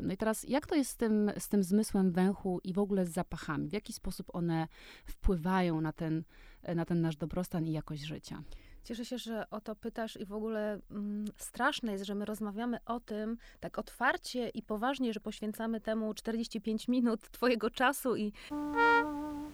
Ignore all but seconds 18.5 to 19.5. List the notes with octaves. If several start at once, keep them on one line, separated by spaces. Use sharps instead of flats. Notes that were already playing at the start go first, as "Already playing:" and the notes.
Already playing: D4
A#4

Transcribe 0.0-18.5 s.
No i teraz, jak to jest z tym, z tym zmysłem węchu i w ogóle z zapachami? W jaki sposób one wpływają na ten, na ten nasz dobrostan i jakość życia? Cieszę się, że o to pytasz i w ogóle mm, straszne jest, że my rozmawiamy o tym tak otwarcie i poważnie, że poświęcamy temu 45 minut twojego czasu i,